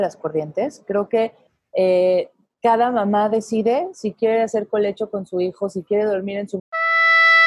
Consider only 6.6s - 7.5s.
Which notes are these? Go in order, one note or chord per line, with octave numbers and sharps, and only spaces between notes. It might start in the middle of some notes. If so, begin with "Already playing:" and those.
E5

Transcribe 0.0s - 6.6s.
las corrientes. Creo que eh, cada mamá decide si quiere hacer colecho con su hijo, si quiere dormir en su